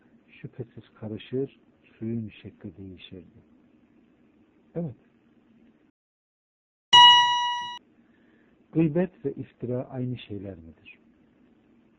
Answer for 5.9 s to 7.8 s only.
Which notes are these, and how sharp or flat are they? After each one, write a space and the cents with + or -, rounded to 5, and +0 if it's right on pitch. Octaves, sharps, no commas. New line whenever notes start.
B5 -35